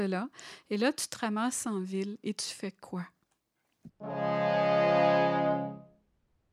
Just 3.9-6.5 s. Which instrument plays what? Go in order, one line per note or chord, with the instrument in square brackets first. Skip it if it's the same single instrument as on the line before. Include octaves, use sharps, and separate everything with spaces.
[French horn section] C#3 F3 G#3